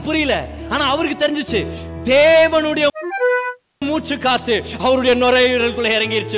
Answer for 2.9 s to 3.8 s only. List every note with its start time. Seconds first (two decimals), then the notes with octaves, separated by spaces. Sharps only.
2.95 D#5
3.03 F4
3.11 G5
3.19 B4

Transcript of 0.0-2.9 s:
புரியல. ஆனா அவருக்கு தெரிஞ்சிச்சு. தேவனுடைய